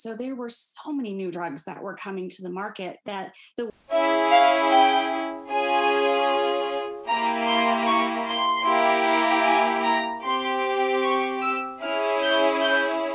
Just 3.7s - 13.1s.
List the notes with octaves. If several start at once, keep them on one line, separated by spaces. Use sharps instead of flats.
C#4 E4 G#4 E5
F5
G5
C#4 F4 G#4 G#5
A#3 E4 G4 A#5
C6
C#6
C6
A#3 E4 G4
G#5
A#5
C4 G4 C6
C#6
E6
C#4 E4 G#4 F6
G6
G6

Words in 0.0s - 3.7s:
So there were so many new drugs that were coming to the market that the